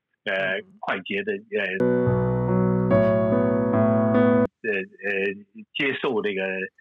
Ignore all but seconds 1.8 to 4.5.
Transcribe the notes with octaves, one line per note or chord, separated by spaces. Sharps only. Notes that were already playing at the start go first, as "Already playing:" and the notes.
Already playing: B2 F#3 B4
B1
F#3
A2 C#5
B3
A2
B3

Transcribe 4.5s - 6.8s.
呃呃接受这个